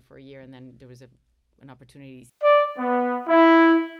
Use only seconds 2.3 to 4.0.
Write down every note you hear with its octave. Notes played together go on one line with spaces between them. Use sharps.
D5
B3
E4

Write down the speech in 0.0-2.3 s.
for a year, and then there was a an opportunity to